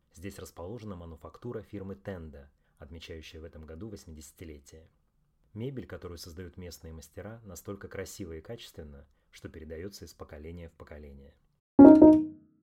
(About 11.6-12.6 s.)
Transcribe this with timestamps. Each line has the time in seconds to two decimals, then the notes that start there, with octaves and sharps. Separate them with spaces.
11.79 C#4
11.85 D#4
12.02 D#4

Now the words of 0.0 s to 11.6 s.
Здесь расположена мануфактура фирмы Тенда, отмечающая в этом году 80-летие. Мебель, которую создают местные мастера, настолько красива и качественна, что передается из поколения в поколение.